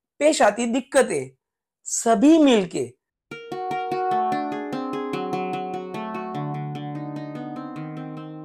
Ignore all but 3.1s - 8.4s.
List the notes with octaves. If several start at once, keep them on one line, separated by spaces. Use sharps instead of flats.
A#4
F#4
A#4
F#4
A3
D4
G#4
C4
G#4
F#3
F#3
F#3
F#4
A3
F#4
D3
D3
D3
D#4
D#4
B3
C4
D#3
C4
C4